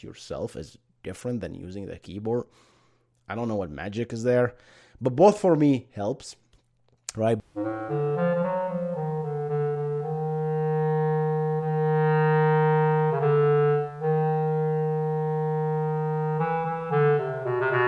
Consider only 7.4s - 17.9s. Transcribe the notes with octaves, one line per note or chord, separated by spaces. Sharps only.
G#2
A2
D3
F3
F3
F#3
F3
D#3
D3
D3
D3
D#3
D#3
C#3
D3
D#3
E3
E3
D3
C3
B2
C3
B2